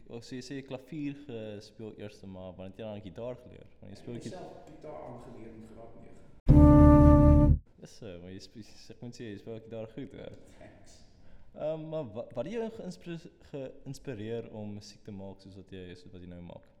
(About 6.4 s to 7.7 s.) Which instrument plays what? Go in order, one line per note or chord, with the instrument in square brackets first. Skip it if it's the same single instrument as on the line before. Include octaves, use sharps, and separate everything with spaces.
[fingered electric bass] D#1 D2 C3 [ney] D4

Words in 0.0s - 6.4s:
as jy sê klavier gespeel eers maar het jy dan gitaar geleer? Want jy speel ek self gitaar aangeleer in graad 9.